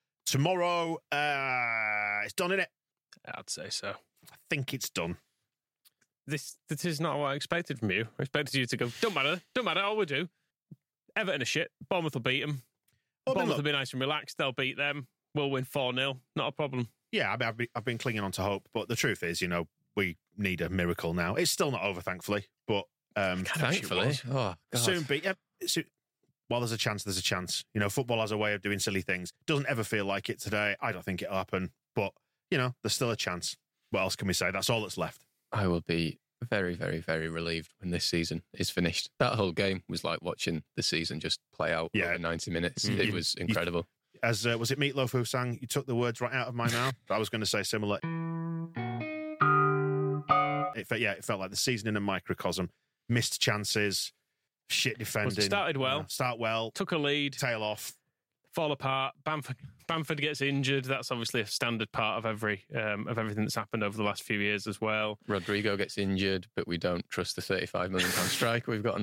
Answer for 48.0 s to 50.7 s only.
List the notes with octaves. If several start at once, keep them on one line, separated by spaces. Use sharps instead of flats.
E3
A#2 F#4
D#4
D3 G4 D#6 F6
D3 C#5 F5 F#5 D#6